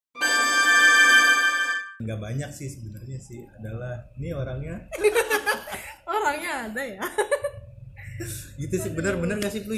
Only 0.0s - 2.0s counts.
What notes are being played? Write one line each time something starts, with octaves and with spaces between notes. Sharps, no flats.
D6 G6 A6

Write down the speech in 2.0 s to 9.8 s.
nggak banyak sih sebenarnya sih. Adalah ini orangnya. Orangnya ada ya. gitu sih benar-benar nggak sih? Lu